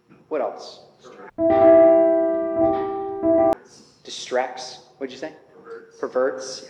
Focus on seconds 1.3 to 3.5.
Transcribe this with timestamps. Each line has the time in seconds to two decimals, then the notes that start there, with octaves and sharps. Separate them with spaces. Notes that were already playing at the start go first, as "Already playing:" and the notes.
1.38 E4
1.50 G4
1.61 E4
2.56 E4
2.61 G4
3.23 E4
3.38 G4